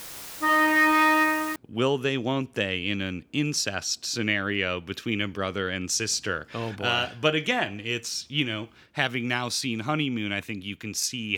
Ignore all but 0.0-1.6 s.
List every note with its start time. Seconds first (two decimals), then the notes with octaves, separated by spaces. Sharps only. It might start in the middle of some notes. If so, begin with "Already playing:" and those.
0.41 D#4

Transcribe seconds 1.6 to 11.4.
will they, won't they in an incest scenario between a brother and sister. Oh, boy. Uh, but again, it's you know having now seen Honeymoon, I think you can see